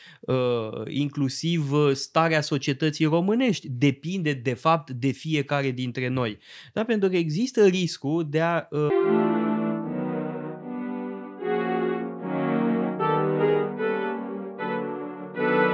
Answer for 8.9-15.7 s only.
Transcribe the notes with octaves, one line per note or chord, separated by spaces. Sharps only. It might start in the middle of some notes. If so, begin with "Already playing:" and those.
Already playing: F4 G4
E3 A3 D4
D#3 F#3 B3
G3 B3 D4
F3 A#3 C#4 F#4 G#4
D#3 F#3 A#3 C#4
D#3 G3 B3 G4 A4
G#4 A#4
G3 A#3 C#4 A4 B4
D3 F#3 A#3 D4 A4 B4
D#3 F#3 B3 D4 A4 B4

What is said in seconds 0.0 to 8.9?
uh, inclusiv starea societății românești. Depinde de fapt de fiecare dintre noi. Da? Pentru că există riscul de a